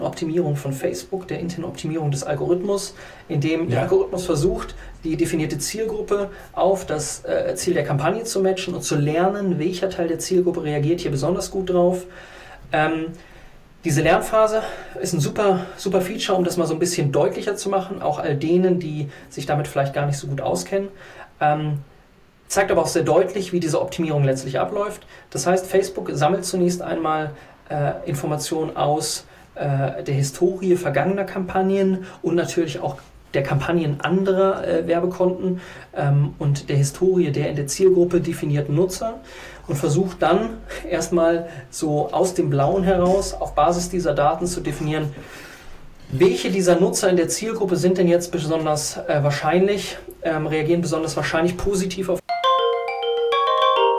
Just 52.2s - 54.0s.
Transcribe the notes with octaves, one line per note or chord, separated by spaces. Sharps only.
F5
C5 F5 C6
A#4
F5
G5
A#4
A#4
C#5 G5 C#6
C5 D#5 C6
C#6
C5 G5 C6
G4 A#4 A#5